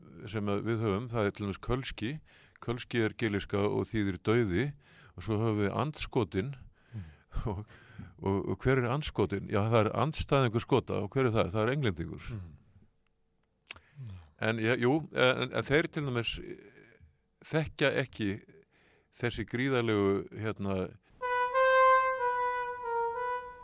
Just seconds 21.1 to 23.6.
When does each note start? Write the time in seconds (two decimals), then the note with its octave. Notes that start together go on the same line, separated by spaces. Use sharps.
21.23 B4
21.54 C5
22.19 B4
22.84 A#4
23.15 B4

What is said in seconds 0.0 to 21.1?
sem við höfum, það er til dæmis kölski. Kölski er giliska og þýðir dauði. Og svo höfum við andskotin. Og, og, og hver er andskotin? Já, það er andstæðingur skota. Og hver er það? Það er englendingur. Mm. En já, jú, en, en þeir til dæmis þekkja ekki þessi gríðarlegu hérna,